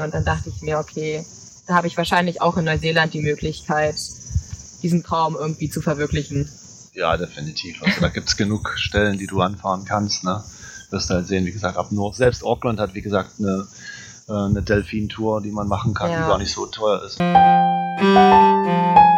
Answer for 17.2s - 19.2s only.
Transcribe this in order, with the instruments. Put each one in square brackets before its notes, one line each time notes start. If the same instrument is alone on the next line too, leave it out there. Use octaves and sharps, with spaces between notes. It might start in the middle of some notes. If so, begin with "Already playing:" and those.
Already playing: [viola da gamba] F3
[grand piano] G5
[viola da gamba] G3
[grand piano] F#5
A5
[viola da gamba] F3
[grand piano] G#5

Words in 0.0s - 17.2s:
Und dann dachte ich mir, okay, habe ich wahrscheinlich auch in Neuseeland die Möglichkeit, diesen Traum irgendwie zu verwirklichen. Ja, definitiv. Also da gibt es genug Stellen, die du anfahren kannst. Ne? Wirst halt sehen, wie gesagt, ab nur. Selbst Auckland hat, wie gesagt, eine, äh, eine Delfin-Tour, die man machen kann, Ja. die gar nicht so teuer ist.